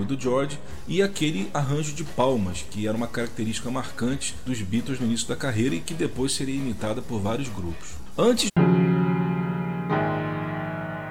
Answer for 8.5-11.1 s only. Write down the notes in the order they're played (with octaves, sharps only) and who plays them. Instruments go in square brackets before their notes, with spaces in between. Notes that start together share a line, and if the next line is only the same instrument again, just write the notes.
[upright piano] D#2 C#3 F#3 [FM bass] F3
[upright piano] A#1 G#2 D#3 G#3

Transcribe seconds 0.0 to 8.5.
e do George, e aquele arranjo de palmas, que era uma característica marcante dos Beatles no início da carreira e que depois seria imitada por vários grupos. Antes